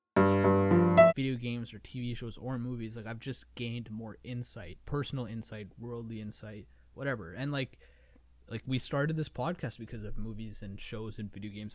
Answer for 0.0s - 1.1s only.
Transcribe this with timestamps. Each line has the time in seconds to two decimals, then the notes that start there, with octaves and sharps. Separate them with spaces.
0.16 G2
0.44 G2
0.71 F3
0.97 E5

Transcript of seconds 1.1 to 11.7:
video games or TV shows or movies. Like I've just gained more insight, personal insight, worldly insight, whatever. And like like we started this podcast because of movies and shows and video games